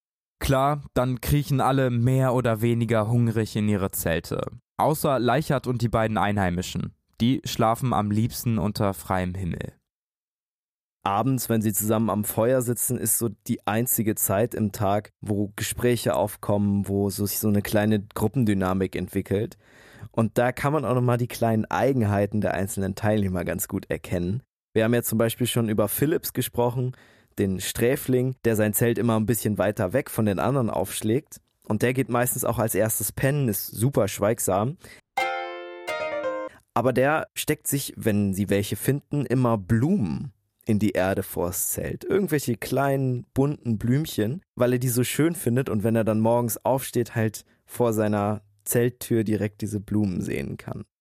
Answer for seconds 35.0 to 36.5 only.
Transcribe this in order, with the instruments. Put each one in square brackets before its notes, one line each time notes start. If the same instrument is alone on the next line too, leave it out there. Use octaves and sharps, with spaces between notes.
[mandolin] F4 A4 C5 [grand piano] G5
[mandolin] D#4 A#4 F5 [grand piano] D#5
[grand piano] D#5
D5
C5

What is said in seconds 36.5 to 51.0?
Aber der steckt sich, wenn sie welche finden, immer Blumen in die Erde vors Zelt. Irgendwelche kleinen, bunten Blümchen, weil er die so schön findet und wenn er dann morgens aufsteht, halt vor seiner Zelttür direkt diese Blumen sehen kann